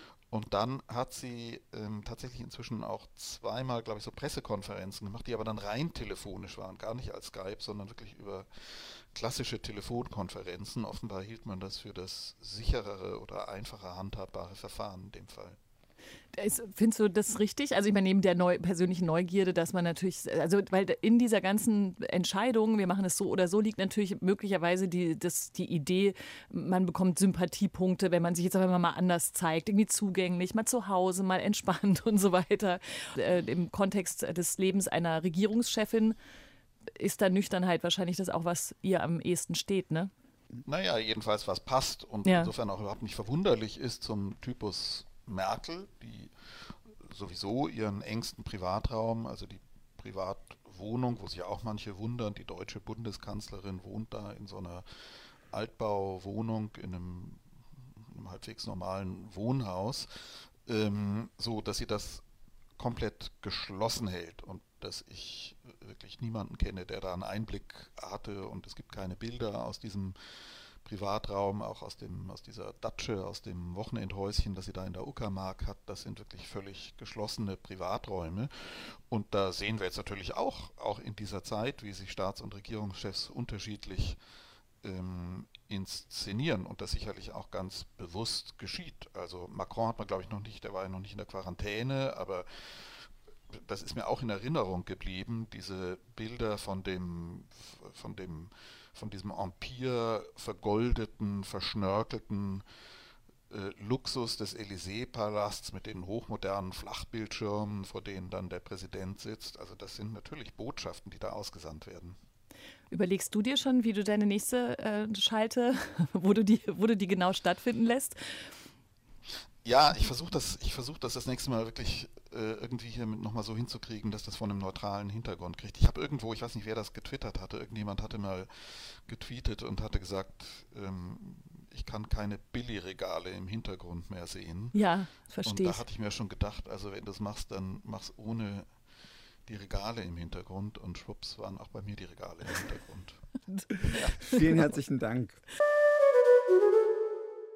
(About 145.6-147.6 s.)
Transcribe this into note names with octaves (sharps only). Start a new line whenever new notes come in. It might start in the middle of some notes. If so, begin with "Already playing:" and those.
Already playing: D5
C#5
B4
B4
F#4
G#4
A4